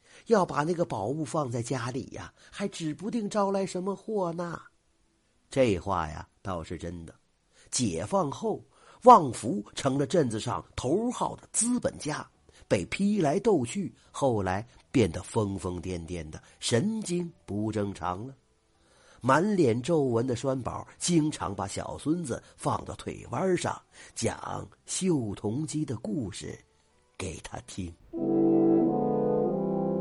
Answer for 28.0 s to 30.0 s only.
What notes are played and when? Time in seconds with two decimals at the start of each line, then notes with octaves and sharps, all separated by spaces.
28.15 D3 G3 B3 E4
28.81 D3 F3 G#3 B3
29.45 E3 G3 C4 F4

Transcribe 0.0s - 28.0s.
要把那个宝物放在家里呀，还指不定招来什么祸呢。”这话呀倒是真的。解放后，旺福成了镇子上头号的资本家。被批来斗去，后来变得疯疯癫癫的，神经不正常了。满脸皱纹的栓宝经常把小孙子放到腿弯上，讲绣铜鸡的故事给他听。